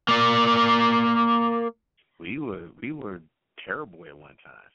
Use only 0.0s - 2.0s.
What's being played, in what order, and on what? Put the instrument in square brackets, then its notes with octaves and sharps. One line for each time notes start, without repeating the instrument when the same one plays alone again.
[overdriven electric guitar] A#3 D5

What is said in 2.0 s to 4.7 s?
we were we were terrible at one time.